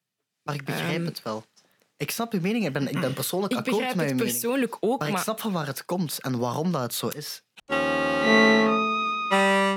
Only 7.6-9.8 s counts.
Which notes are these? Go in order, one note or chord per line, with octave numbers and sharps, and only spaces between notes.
D#2 F3 C#4
A3 B6
D#6
G3